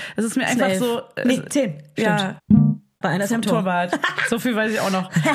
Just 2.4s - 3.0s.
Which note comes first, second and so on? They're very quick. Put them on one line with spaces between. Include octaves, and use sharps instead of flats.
G#3 A#3 D3